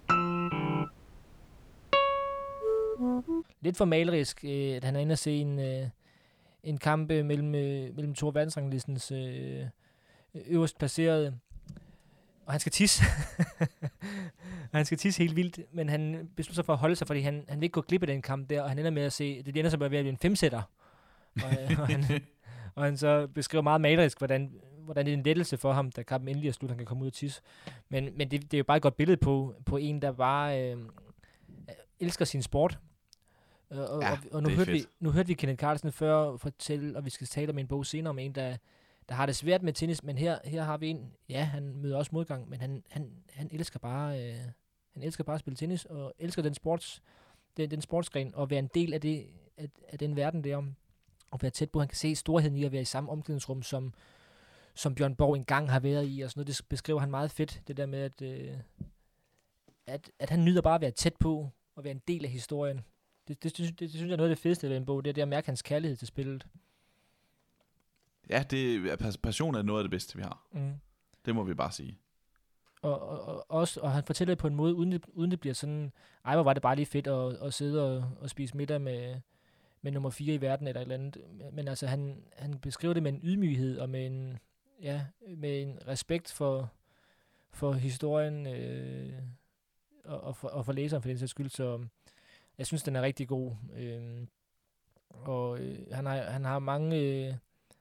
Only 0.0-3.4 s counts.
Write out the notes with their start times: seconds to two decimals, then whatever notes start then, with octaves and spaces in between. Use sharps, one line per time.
0.10 F3 E6
0.51 D3 E3 G3
1.93 C#5
2.62 A4
2.98 B3
3.27 E4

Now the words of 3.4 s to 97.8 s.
lidt for malerisk, øh, at han er inde at se en, øh, en kamp øh, mellem, øh, mellem to verdensranglistens øh, øh, øverst placerede. Og han skal tisse. og han skal tisse helt vildt, men han beslutter sig for at holde sig, fordi han, han vil ikke gå glip af den kamp der, og han ender med at se, det ender så med at blive en femsætter. Og, øh, og, han, og han så beskriver meget malerisk, hvordan, hvordan det er en lettelse for ham, da kampen endelig er slut, han kan komme ud og tisse. Men, men det, det er jo bare et godt billede på, på en, der bare øh, elsker sin sport. Øh, Og, Ja, og, og nu, hørte vi, fedt. nu hørte vi Kenneth Carlsen før fortælle, og vi skal tale om en bog senere om en, der, der har det svært med tennis, men her, her har vi en, ja, han møder også modgang, men han, han, han elsker bare øh, han elsker bare at spille tennis, og elsker den sports, den, den sportsgren, og være en del af, det, af, af den verden der, og være tæt på, han kan se storheden i at være i samme omklædningsrum, som, som Bjørn Borg engang har været i, og sådan noget, det beskriver han meget fedt, det der med, at, øh, at, at han nyder bare at være tæt på og være en del af historien. Det, det, det, det, det synes jeg er noget af det fedeste ved en bog, det er det at mærke hans kærlighed til spillet. Ja, det, er- passion er noget af det bedste, vi har. Mm. Det må vi bare sige. Og, og, og, også, og han fortæller det på en måde, uden det, uden det bliver sådan, ej, hvor var det bare lige fedt at, at sidde og, og spise middag med, med nummer 4 i verden eller et eller andet. Men altså, han, han beskriver det med en ydmyghed og med en, ja, med en respekt for, for historien øh, og, og, for, og for læseren for den sags skyld. Så øhm, jeg synes, den er rigtig god. Øh, og øh, han, har, han har mange... Øh,